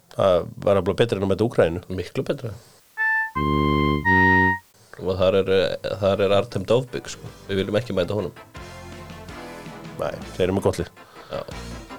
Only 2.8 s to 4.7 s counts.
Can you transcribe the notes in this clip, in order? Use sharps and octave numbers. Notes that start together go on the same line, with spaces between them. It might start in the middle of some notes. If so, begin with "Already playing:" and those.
A5
D2 C6
F#2 A#5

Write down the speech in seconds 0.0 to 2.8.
það var alveg betra en að mæta Úkrænu Miklu betra